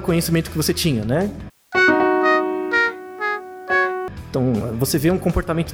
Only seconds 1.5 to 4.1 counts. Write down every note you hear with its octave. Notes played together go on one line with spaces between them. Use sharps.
F#4 F#5
D#4
F#4
D#5
A#4
G#4
F#4 C#5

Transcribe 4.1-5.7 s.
Então, você vê um comportamento